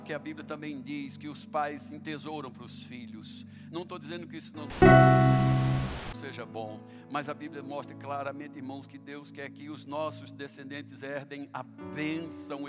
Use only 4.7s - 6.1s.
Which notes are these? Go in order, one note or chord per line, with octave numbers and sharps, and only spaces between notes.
C2 F#4 E5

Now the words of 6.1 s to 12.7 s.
seja bom, mas a Bíblia mostra claramente, irmãos, que Deus quer que os nossos descendentes herdem a bênção